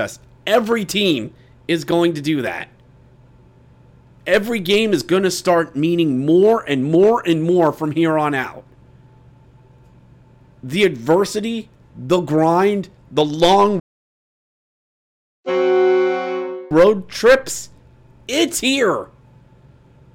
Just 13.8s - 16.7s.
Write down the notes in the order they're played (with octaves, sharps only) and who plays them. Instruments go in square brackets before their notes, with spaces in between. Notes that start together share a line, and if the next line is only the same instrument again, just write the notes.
[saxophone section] F#3 C4 F#4